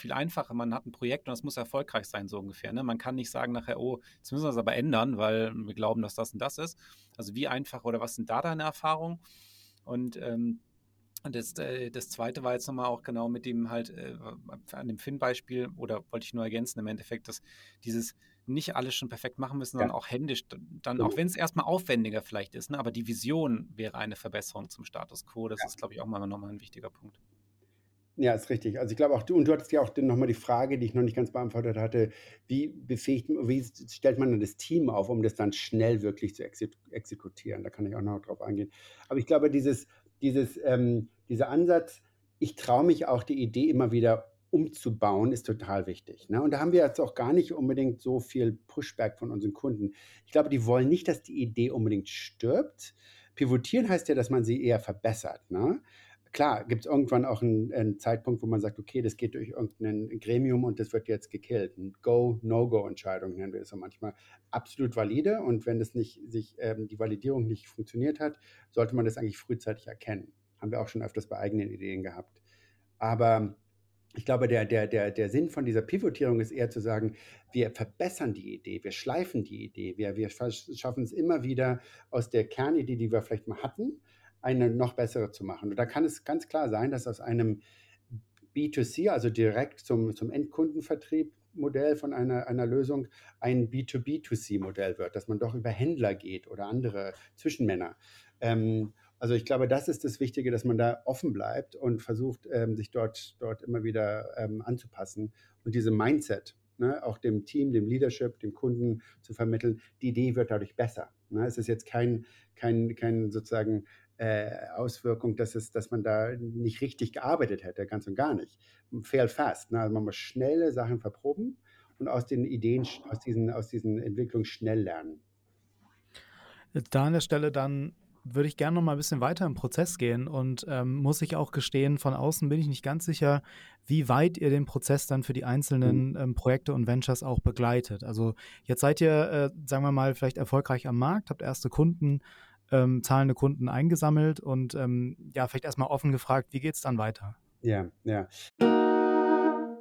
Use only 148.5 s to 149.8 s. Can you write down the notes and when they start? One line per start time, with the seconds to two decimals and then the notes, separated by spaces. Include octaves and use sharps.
148.61 A#3 D#4 F#4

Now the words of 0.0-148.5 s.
viel einfacher. Man hat ein Projekt und das muss erfolgreich sein, so ungefähr. Ne? Man kann nicht sagen nachher, oh, jetzt müssen wir das aber ändern, weil wir glauben, dass das und das ist. Also wie einfach oder was sind da deine Erfahrungen? Und ähm, und das, äh, das zweite war jetzt nochmal auch genau mit dem halt äh, an dem Finn-Beispiel oder wollte ich nur ergänzen im Endeffekt, dass dieses nicht alles schon perfekt machen müssen, sondern ja. auch händisch, dann auch wenn es erstmal aufwendiger vielleicht ist, ne, aber die Vision wäre eine Verbesserung zum Status quo. Das ja. ist, glaube ich, auch mal nochmal ein wichtiger Punkt. Ja, ist richtig. Also ich glaube auch, du, und du hattest ja auch nochmal die Frage, die ich noch nicht ganz beantwortet hatte, wie befähigt, wie stellt man dann das Team auf, um das dann schnell wirklich zu exekutieren? Da kann ich auch noch drauf eingehen. Aber ich glaube, dieses, dieses, ähm, dieser Ansatz, ich traue mich auch die Idee immer wieder umzubauen, ist total wichtig. Ne? Und da haben wir jetzt auch gar nicht unbedingt so viel Pushback von unseren Kunden. Ich glaube, die wollen nicht, dass die Idee unbedingt stirbt. Pivotieren heißt ja, dass man sie eher verbessert. Ne? Klar, gibt es irgendwann auch einen, einen, Zeitpunkt, wo man sagt, okay, das geht durch irgendein Gremium und das wird jetzt gekillt. Ein Go-No-Go-Entscheidung nennen wir es so manchmal. Absolut valide und wenn das nicht, sich, ähm, die Validierung nicht funktioniert hat, sollte man das eigentlich frühzeitig erkennen. Haben wir auch schon öfters bei eigenen Ideen gehabt. Aber ich glaube, der, der, der, der Sinn von dieser Pivotierung ist eher zu sagen, wir verbessern die Idee, wir schleifen die Idee, wir, wir schaffen es immer wieder aus der Kernidee, die wir vielleicht mal hatten, eine noch bessere zu machen. Und da kann es ganz klar sein, dass aus einem B2C, also direkt zum, zum Endkundenvertrieb, Modell von einer, einer Lösung ein B2B2C-Modell wird, dass man doch über Händler geht oder andere Zwischenmänner. Ähm, also ich glaube, das ist das Wichtige, dass man da offen bleibt und versucht, ähm, sich dort, dort immer wieder ähm, anzupassen und diese Mindset, ne, auch dem Team, dem Leadership, dem Kunden zu vermitteln, die Idee wird dadurch besser. Ne? Es ist jetzt kein, kein, kein sozusagen äh, Auswirkung, dass es, dass man da nicht richtig gearbeitet hätte, ganz und gar nicht. Fail fast. Ne? Also man muss schnelle Sachen verproben und aus den Ideen, aus diesen, aus diesen Entwicklungen schnell lernen. Da an der Stelle dann würde ich gerne noch mal ein bisschen weiter im Prozess gehen und ähm, muss ich auch gestehen, von außen bin ich nicht ganz sicher, wie weit ihr den Prozess dann für die einzelnen mhm. ähm, Projekte und Ventures auch begleitet. Also jetzt seid ihr, äh, sagen wir mal, vielleicht erfolgreich am Markt, habt erste Kunden, ähm, zahlende Kunden eingesammelt und ähm, ja, vielleicht erstmal offen gefragt, wie geht's dann weiter? Ja, ja.